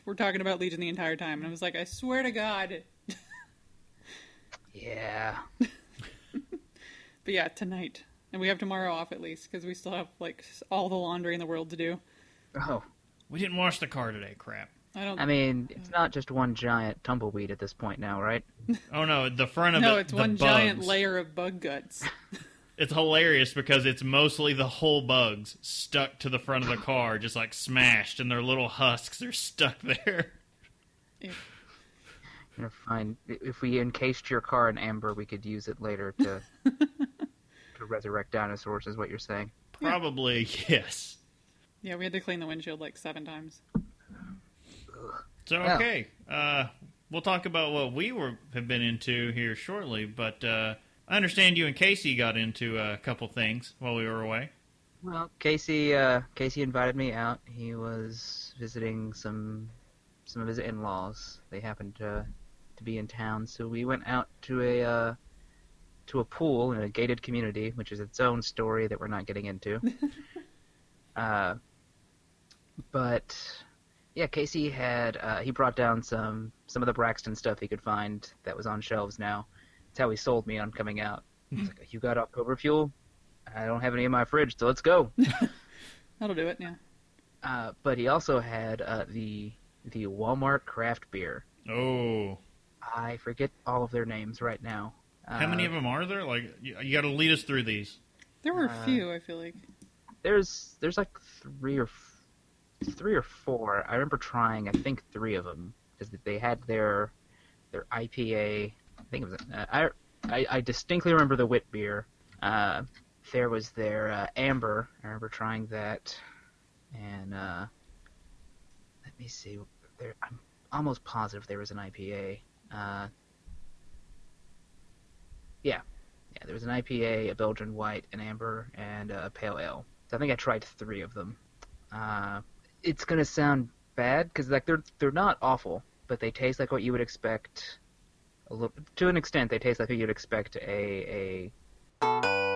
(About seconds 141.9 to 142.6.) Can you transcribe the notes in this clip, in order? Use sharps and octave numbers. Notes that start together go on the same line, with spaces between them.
B2 A4
G2 B4